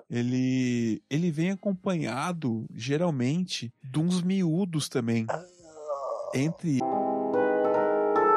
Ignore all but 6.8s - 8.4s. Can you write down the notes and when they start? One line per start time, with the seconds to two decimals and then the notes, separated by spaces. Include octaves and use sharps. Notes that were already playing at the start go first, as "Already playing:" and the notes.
Already playing: C3 E3
6.92 G#3
7.33 D#3 B4
7.64 A4
7.74 G#3 A#4
8.16 F3 A4